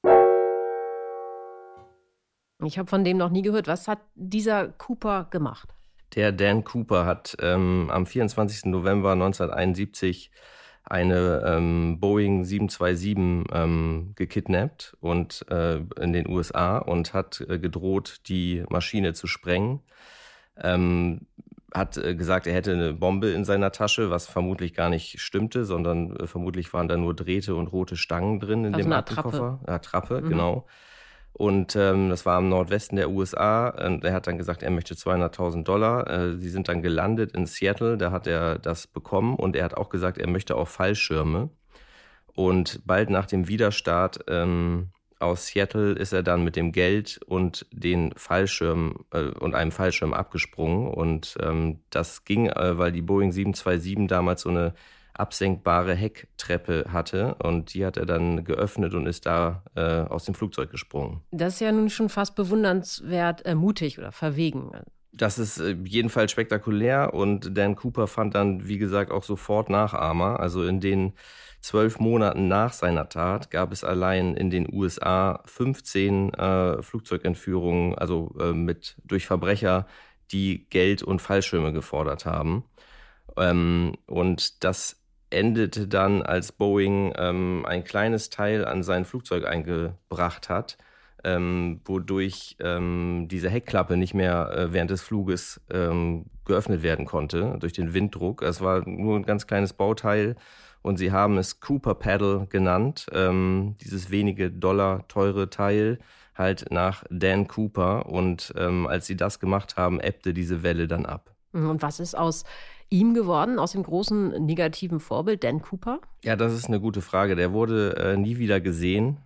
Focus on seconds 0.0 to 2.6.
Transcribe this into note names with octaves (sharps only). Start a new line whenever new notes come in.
F#4 A#4 C#5 E5 G5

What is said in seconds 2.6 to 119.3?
Ich habe von dem noch nie gehört. Was hat dieser Cooper gemacht? Der Dan Cooper hat ähm, am 24. November 1971 eine ähm, Boeing 727 ähm, gekidnappt und äh, in den USA und hat äh, gedroht, die Maschine zu sprengen. Ähm, hat äh, gesagt, er hätte eine Bombe in seiner Tasche, was vermutlich gar nicht stimmte, sondern äh, vermutlich waren da nur Drähte und rote Stangen drin in also dem Aktenkoffer. Ja, Trappe, mhm. genau. Und ähm, das war im Nordwesten der USA. Und er hat dann gesagt, er möchte 200.000 Dollar. Äh, sie sind dann gelandet in Seattle. Da hat er das bekommen. Und er hat auch gesagt, er möchte auch Fallschirme. Und bald nach dem Widerstart ähm, aus Seattle ist er dann mit dem Geld und den Fallschirm äh, und einem Fallschirm abgesprungen. Und ähm, das ging, äh, weil die Boeing 727 damals so eine absenkbare Hecktreppe hatte und die hat er dann geöffnet und ist da äh, aus dem Flugzeug gesprungen. Das ist ja nun schon fast bewundernswert äh, mutig oder verwegen. Das ist äh, jedenfalls spektakulär und Dan Cooper fand dann, wie gesagt, auch sofort Nachahmer. Also in den zwölf Monaten nach seiner Tat gab es allein in den USA 15 äh, Flugzeugentführungen, also äh, mit durch Verbrecher, die Geld und Fallschirme gefordert haben. Ähm, und das endete dann, als Boeing ähm, ein kleines Teil an sein Flugzeug eingebracht hat, ähm, wodurch ähm, diese Heckklappe nicht mehr äh, während des Fluges ähm, geöffnet werden konnte durch den Winddruck. Es war nur ein ganz kleines Bauteil und sie haben es Cooper Paddle genannt, ähm, dieses wenige Dollar teure Teil halt nach Dan Cooper und ähm, als sie das gemacht haben, ebbte diese Welle dann ab. Und was ist aus ihm geworden, aus dem großen negativen Vorbild Dan Cooper? Ja, das ist eine gute Frage. Der wurde äh, nie wieder gesehen.